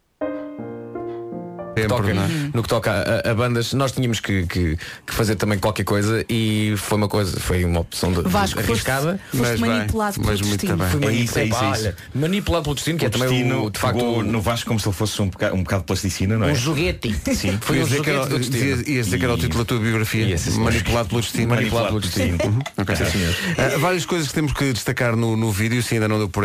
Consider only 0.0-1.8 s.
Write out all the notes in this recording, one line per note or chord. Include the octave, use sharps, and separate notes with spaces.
D4 C5 D#5
A#2
F4
F3
D5